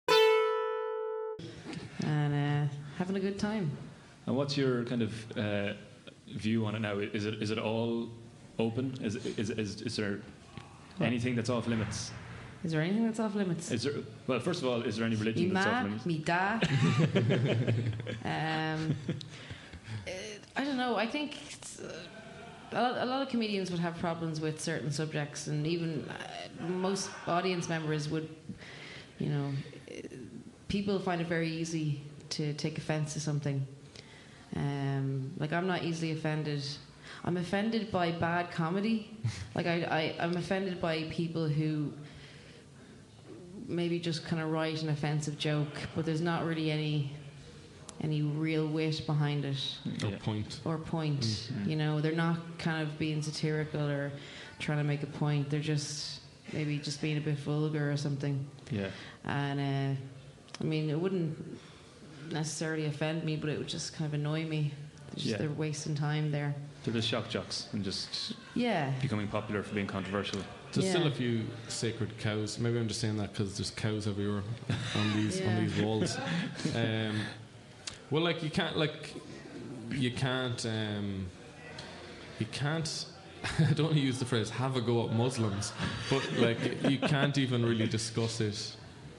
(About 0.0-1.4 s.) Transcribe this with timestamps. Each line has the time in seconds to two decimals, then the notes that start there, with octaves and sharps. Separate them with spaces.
0.08 A4 B4